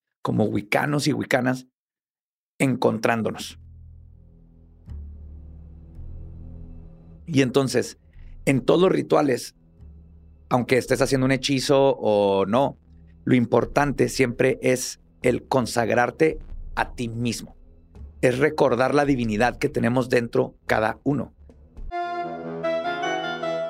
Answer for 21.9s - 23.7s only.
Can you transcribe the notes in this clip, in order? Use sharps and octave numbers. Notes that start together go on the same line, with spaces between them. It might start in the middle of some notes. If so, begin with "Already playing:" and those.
Already playing: F4 F5
E2
E2
E2
E2 E4 E5
C#3 F4 F5
E3 F#4 F#5
E2 F4 F5
E3 E4 E5